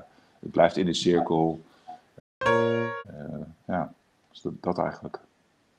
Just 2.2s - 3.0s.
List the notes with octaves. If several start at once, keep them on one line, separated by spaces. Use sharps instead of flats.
C5
A#2 A#4 C#5